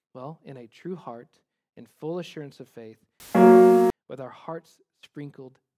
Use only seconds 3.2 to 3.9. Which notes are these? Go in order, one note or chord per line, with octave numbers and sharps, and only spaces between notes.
F#3 A#3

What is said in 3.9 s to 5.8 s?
with our hearts sprinkled